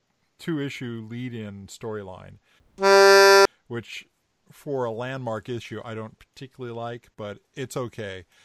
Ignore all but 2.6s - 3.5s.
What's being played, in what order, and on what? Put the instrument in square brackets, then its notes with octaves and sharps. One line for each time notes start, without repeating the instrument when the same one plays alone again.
[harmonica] G3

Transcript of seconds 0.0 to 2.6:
two issue lead in storyline,